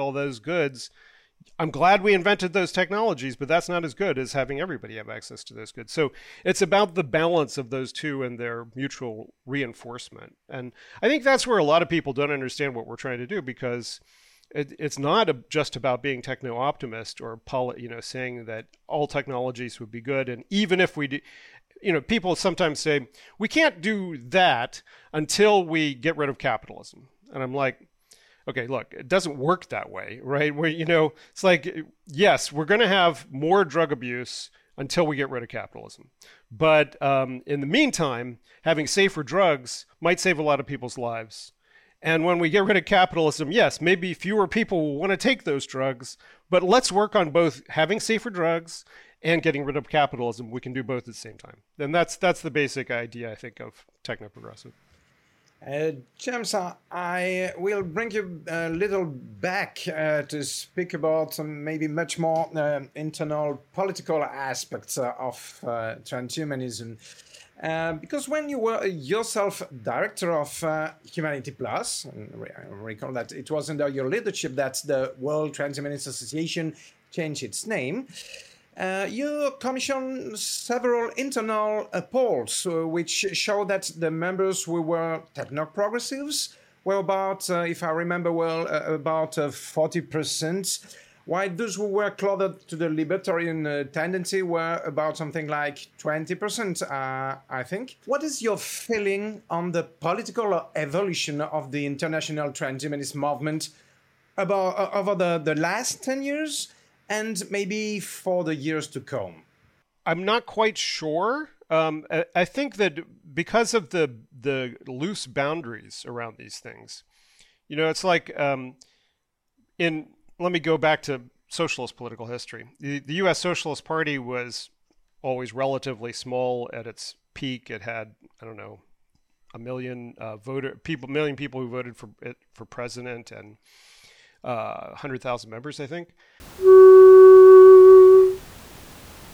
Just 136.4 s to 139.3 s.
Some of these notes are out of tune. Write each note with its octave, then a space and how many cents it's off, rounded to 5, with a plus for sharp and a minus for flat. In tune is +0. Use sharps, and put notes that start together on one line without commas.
F#4 +30